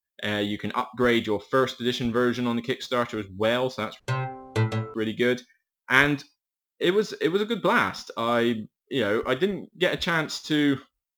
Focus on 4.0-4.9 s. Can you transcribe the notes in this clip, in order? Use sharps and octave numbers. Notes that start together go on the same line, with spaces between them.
C3
A2
A2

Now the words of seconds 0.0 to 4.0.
Uh, you can upgrade your first edition version on the Kickstarter as well, so that's